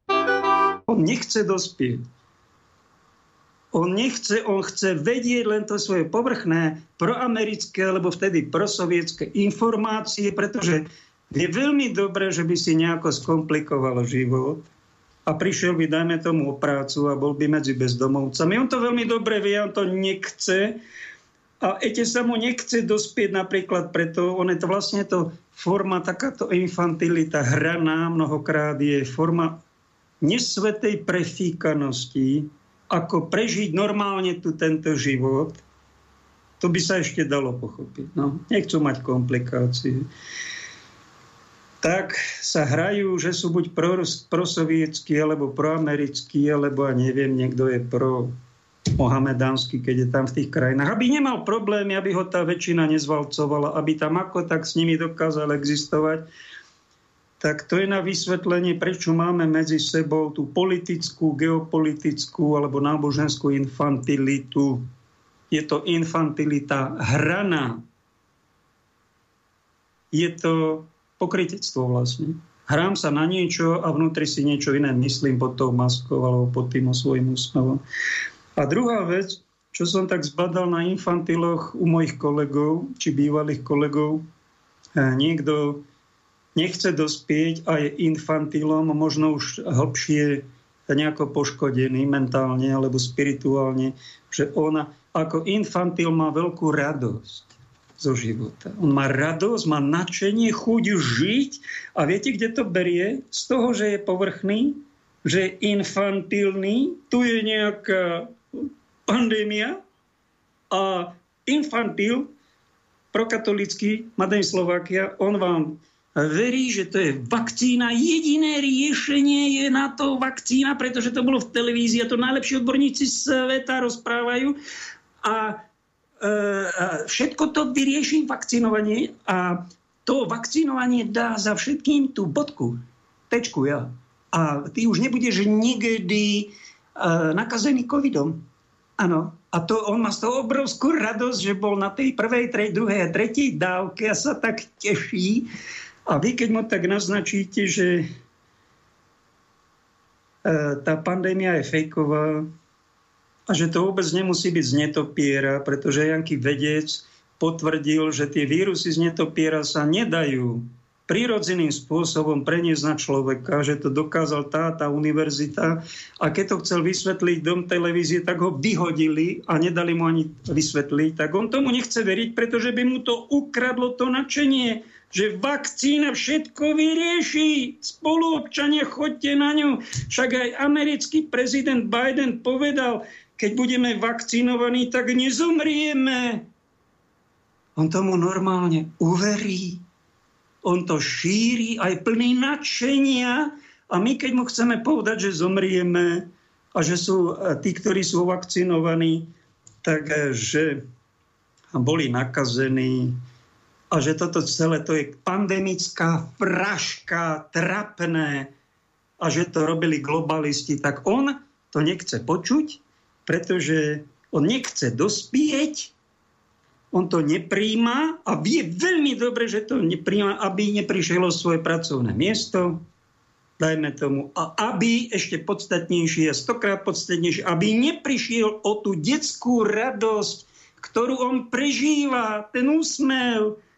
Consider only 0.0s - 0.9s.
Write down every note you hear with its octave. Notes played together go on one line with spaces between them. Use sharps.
F#2 E4 G4
G4 B4
F#2 E4 G4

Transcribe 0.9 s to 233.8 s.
On nechce dospieť. On nechce, on chce vedieť len to svoje povrchné proamerické alebo vtedy prosovietské informácie, pretože je veľmi dobré, že by si nejako skomplikovalo život a prišiel by, dajme tomu, o prácu a bol by medzi bezdomovcami. On to veľmi dobre vie, on to nechce a ešte sa mu nechce dospieť napríklad preto, on je to vlastne to forma, takáto infantilita, hraná mnohokrát je forma nesvetej prefíkanosti, ako prežiť normálne tu tento život, to by sa ešte dalo pochopiť. No, nechcú mať komplikácie. Tak sa hrajú, že sú buď prosovietskí, alebo proamerickí, alebo ja neviem, niekto je pro mohamedánsky, keď je tam v tých krajinách. Aby nemal problémy, aby ho tá väčšina nezvalcovala, aby tam ako tak s nimi dokázal existovať tak to je na vysvetlenie, prečo máme medzi sebou tú politickú, geopolitickú alebo náboženskú infantilitu. Je to infantilita hraná. Je to pokrytectvo vlastne. Hrám sa na niečo a vnútri si niečo iné myslím pod tou maskou alebo pod tým svojím úsmevom. A druhá vec, čo som tak zbadal na infantiloch u mojich kolegov, či bývalých kolegov, niekto nechce dospieť a je infantilom, možno už hlbšie nejako poškodený mentálne alebo spirituálne, že on ako infantil má veľkú radosť zo života. On má radosť, má nadšenie, chuť žiť a viete, kde to berie? Z toho, že je povrchný, že je infantilný, tu je nejaká pandémia a infantil prokatolický Madej Slovakia, on vám verí, že to je vakcína. Jediné riešenie je na to vakcína, pretože to bolo v televízii a to najlepší odborníci sveta rozprávajú. A, e, všetko to vyrieši vakcinovanie a to vakcinovanie dá za všetkým tú bodku, tečku, ja. A ty už nebudeš nikdy uh, nakazený covidom. Áno. A to, on má z toho obrovskú radosť, že bol na tej prvej, trej, druhej a tretej dávke a sa tak teší. A vy, keď mu tak naznačíte, že e, tá pandémia je fejková a že to vôbec nemusí byť z netopiera, pretože Janky vedec potvrdil, že tie vírusy z netopiera sa nedajú prirodzeným spôsobom preniesť na človeka, že to dokázal tá, tá univerzita. A keď to chcel vysvetliť dom televízie, tak ho vyhodili a nedali mu ani vysvetliť. Tak on tomu nechce veriť, pretože by mu to ukradlo to nadšenie, že vakcína všetko vyrieši. Spoluobčania, chodte na ňu. Však aj americký prezident Biden povedal, keď budeme vakcinovaní, tak nezomrieme. On tomu normálne uverí on to šíri aj plný nadšenia a my keď mu chceme povedať, že zomrieme a že sú e, tí, ktorí sú vakcinovaní, takže boli nakazení a že toto celé to je pandemická fraška, trapné a že to robili globalisti, tak on to nechce počuť, pretože on nechce dospieť on to nepríjma a vie veľmi dobre, že to nepríjma, aby neprišlo svoje pracovné miesto, dajme tomu, a aby ešte podstatnejšie, stokrát podstatnejšie, aby neprišiel o tú detskú radosť, ktorú on prežíva, ten úsmev,